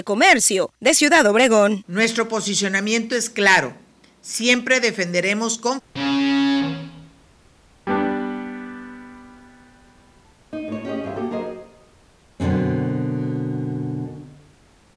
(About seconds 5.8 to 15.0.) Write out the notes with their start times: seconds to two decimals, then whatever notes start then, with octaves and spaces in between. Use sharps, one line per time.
5.97 C#3 C#4
7.87 G3 B3 D4
10.53 D#4
10.68 A2 C#5
10.85 C#4 G4 G#4 D#5
11.04 G2 E3 F4 E5
11.16 A#3 F#4 G4 A4
11.31 F#3 G#4 A#4 C5 D#5
12.40 F#2 B2 D3 D#3 C4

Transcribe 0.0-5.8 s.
Comercio de Ciudad Obregón. Nuestro posicionamiento es claro. Siempre defenderemos con